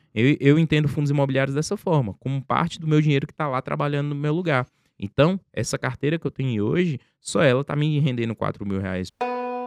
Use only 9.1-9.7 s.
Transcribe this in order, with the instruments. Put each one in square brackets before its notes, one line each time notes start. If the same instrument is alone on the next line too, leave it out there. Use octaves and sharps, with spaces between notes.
[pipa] B3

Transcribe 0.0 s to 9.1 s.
Eu, eu entendo fundos imobiliários dessa forma, como parte do meu dinheiro que está lá trabalhando no meu lugar. Então, essa carteira que eu tenho hoje, só ela está me rendendo 4 mil reais